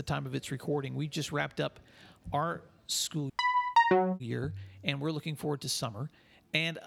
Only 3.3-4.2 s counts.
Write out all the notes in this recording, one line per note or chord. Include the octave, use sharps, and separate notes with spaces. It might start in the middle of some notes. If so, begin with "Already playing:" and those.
B5
A#5
F#3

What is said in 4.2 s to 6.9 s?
year and we're looking forward to summer. And